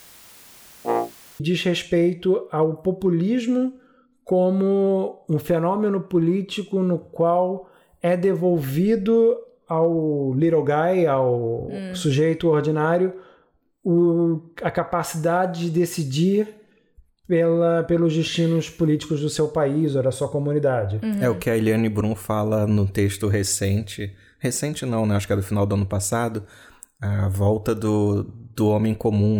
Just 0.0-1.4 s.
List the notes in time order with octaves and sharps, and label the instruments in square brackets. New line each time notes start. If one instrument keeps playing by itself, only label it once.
[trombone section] A#1 A#2